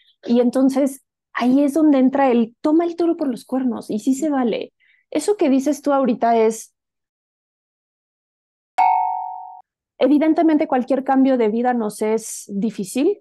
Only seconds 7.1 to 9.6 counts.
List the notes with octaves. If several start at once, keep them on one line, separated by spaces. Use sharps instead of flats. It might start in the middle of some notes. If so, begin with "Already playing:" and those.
F#5 G5 A5 A#5